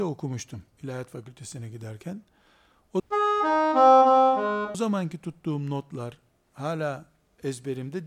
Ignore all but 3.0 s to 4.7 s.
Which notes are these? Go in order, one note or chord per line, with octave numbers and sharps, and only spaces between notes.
G#4
D#4
C4
C4
G#3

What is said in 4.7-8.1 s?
zamanki tuttuğum notlar hala ezberimde